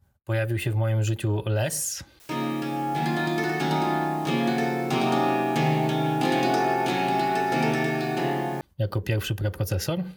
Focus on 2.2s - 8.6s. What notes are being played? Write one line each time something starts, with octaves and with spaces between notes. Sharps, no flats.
C#3 F3 A#3 D#4
C#4
D#3 F#3 A#3
F4
D#4
F4
A4
F#4
A4
D#3 F#3 A3 C#4
D#4
F4
C#3 F3 A#3
F#4
A4
C3 F#3 A#3 C4
D#4
C#4
C3 D#3 A3
C#4
C3 F3 A3 C4
C#4
F#4
A4
C3 F#3 A3 C#4
C#4
F#4
A4
C3 D#3 A#3 A#4
A4
A4
A4
F#4
C#3 F3 A3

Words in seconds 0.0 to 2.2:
pojawił się w moim życiu LES,